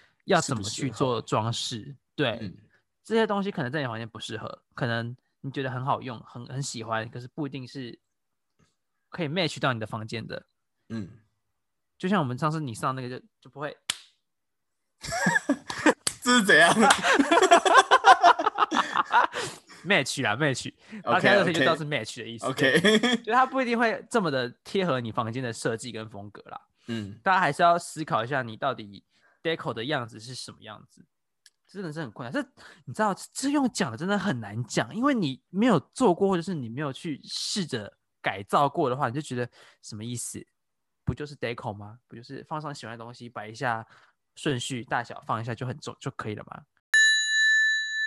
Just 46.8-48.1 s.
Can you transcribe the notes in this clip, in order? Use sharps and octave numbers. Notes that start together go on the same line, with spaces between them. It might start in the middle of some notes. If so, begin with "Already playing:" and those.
A6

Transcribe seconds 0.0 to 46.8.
要怎么去做装饰。对，嗯，这些东西可能在你房间不适合，可能你觉得很好用，很很喜欢，可是不一定是 可以 match 到你的房间的。嗯，就像我们上次你上那个就就不会。这是怎样 match 啦，match，他 OK，开头就知道是 match 的意思。？OK， 就它不一定会这么的贴合你房间的设计跟风格啦。嗯，大家还是要思考一下，你到底 deco 的样子是什么样子，真的是很困难。这你知道，这用讲的真的很难讲，因为你没有做过，或者是你没有去试着改造过的话，你就觉得什么意思？不就是 deco 吗？不就是放上喜欢的东西，摆一下顺序大小，放一下就很重就可以了吗